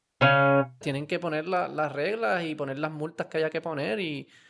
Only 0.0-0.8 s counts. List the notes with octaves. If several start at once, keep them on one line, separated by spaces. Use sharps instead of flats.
C#3 C#4 F5